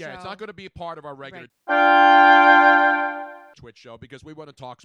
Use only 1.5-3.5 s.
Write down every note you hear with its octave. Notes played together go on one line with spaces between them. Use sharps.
D4 F4 G5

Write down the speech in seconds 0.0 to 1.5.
Yeah, it's not going to be a part of our regular Right.